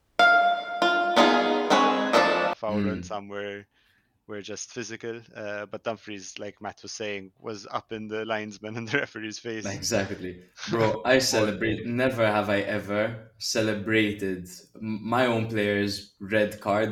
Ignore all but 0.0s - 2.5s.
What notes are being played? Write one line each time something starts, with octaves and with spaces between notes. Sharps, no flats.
F5
F4
B3 D4 D#4 F4 G#4
G#3 C4 G#4 B4 C#5
F3 C#4 D4 A4 D#5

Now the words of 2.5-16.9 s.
foul, Mm. and some were were just physical. Uh, but Dumfries, like Matt was saying, was up in the linesman and the referee's face. Exactly, bro. I celebrate. Never have I ever celebrated my own player's red card